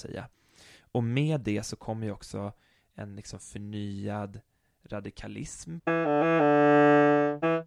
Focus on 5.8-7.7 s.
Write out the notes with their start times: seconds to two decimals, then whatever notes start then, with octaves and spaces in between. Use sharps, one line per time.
5.87 E3
6.05 D3
6.22 E3
6.39 D3
7.43 E3